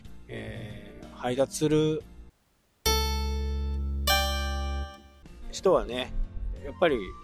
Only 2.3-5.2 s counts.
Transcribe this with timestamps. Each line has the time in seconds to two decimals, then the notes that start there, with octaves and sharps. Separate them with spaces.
2.86 C#2 A4
4.08 D5 G5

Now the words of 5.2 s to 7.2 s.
人はね、やっぱり